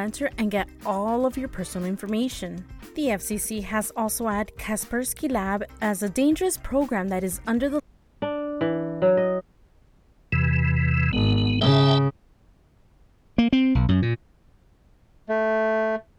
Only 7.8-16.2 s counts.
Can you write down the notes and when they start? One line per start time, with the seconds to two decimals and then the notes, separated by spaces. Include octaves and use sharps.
8.22 D4
8.61 E3
9.02 F#3
9.17 D#5
10.32 E2 C3 E3
11.13 G#1 B3
11.61 C#3 E5 G5 A5
13.38 A#3
13.53 C4
13.75 B1
13.89 F#2
14.02 A#2
15.29 A3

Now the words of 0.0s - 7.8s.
enter and get all of your personal information. The FCC has also added Kaspersky Lab as a dangerous program that is under the